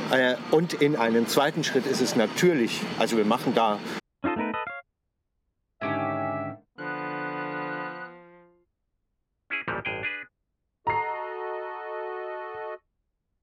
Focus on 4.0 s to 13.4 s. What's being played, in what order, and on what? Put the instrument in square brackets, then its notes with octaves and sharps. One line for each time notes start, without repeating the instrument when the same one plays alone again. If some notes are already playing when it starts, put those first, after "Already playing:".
[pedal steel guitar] C#4 D#4 F4 A4 D#5
A3 B3 D#4 A#4 B4
A4 B4 D#5
C#5 F5
[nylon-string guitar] G#2 D3 D#3 [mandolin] C#4 G4 G#5 [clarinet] E5
[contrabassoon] D3 [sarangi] F3 [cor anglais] B3 [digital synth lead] F#6
[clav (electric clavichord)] C#4 E4 G#4
A1 D2 A#2 E3 F3 G3
A1 G2 G#4 G5
D4 G#4 B4
[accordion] F#4 A4 D#5 [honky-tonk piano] A#5 C7